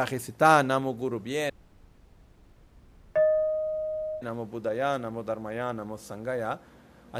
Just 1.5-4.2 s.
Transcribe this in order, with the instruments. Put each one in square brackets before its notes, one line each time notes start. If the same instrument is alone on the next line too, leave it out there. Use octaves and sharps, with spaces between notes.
[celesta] D#5